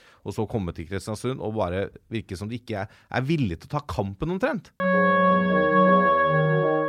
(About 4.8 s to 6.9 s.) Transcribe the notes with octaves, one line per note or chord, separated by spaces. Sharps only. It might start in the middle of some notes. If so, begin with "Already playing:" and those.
Already playing: F#3 C#5
G#2
F#3
E2
D#3
F#3
E2
E2
D#3
F#2
D#3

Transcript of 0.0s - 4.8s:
og så komme til Kristiansund og bare virke som de ikke er, er villige til å ta kampen, omtrent.